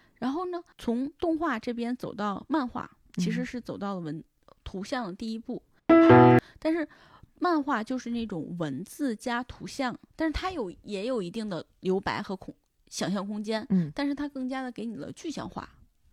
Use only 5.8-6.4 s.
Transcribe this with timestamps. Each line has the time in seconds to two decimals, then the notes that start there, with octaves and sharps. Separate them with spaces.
5.89 E4
6.09 B2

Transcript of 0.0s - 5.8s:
然后呢，从动画这边走到漫画，其实是走到了文图像的第一步，